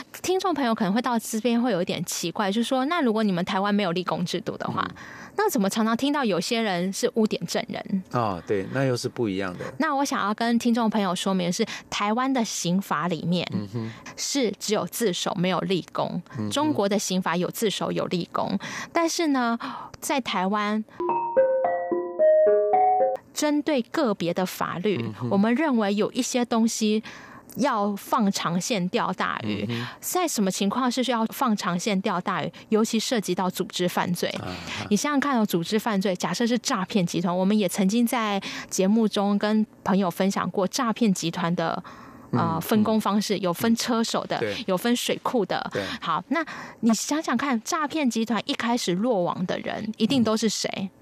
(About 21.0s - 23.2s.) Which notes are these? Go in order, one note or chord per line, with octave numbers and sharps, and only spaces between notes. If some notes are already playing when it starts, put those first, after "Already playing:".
Already playing: F4
A#5
C5
F5
F4
D#5
G#4
F#5
C5